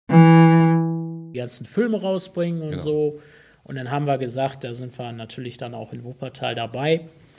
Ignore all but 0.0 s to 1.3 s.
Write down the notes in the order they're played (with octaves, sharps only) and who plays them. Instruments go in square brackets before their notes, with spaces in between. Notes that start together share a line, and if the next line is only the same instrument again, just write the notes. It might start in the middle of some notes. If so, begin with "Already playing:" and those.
[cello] E3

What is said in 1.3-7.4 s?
ganzen Filme rausbringen und Genau. so. Und dann haben wir gesagt, da sind wir natürlich dann auch in Wuppertal dabei.